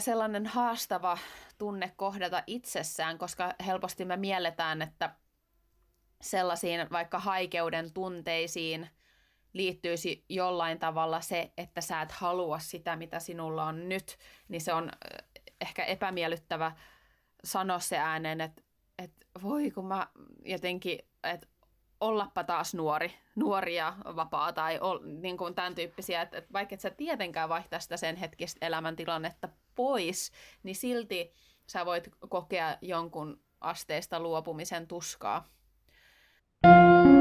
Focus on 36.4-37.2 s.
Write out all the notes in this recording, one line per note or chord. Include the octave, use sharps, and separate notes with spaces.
F3 F4
C#4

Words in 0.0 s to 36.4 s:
sellainen haastava tunne kohdata itsessään, koska helposti me mielletään, että sellaisiin vaikka haikeuden tunteisiin liittyisi jollain tavalla se, että sä et halua sitä, mitä sinulla on nyt, niin se on ehkä epämiellyttävä sanoa se ääneen, että, että voi kun mä jotenkin, että ollappa taas nuori, nuori ja vapaa tai ol, niin kuin tämän tyyppisiä, että, että vaikka et sä tietenkään vaihtaa sitä sen hetkistä elämäntilannetta pois, niin silti sä voit kokea jonkun asteista luopumisen tuskaa.